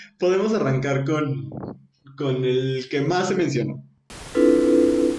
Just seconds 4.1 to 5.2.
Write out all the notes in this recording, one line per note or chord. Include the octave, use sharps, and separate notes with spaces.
C4 D4 E4 F4 A4 B4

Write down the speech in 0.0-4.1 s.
podemos arrancar con, con el que más se mencionó,